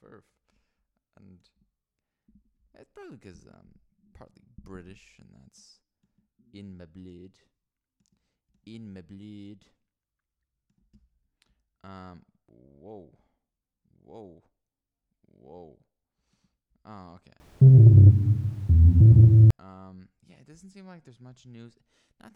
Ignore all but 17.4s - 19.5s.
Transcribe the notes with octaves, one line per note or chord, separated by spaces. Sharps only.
C3
A2
G2
E2
F2
A2
A2